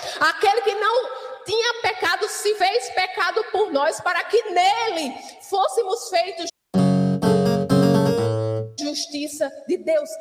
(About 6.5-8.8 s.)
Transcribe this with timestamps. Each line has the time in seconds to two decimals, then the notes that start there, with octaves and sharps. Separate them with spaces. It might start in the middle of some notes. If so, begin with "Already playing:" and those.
6.74 F#2 C#3
7.22 F#2 A3
7.26 C#3
7.46 A#3
7.70 F#2 C#3 C4
7.82 A#3
7.94 A3
8.06 A#3
8.18 A2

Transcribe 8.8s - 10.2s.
justiça de Deus.